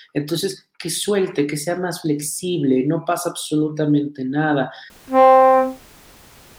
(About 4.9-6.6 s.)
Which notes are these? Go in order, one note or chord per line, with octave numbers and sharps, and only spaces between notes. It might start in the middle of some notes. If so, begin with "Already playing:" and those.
C4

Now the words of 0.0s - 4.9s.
Entonces, que suelte, que sea más flexible, no pasa absolutamente nada.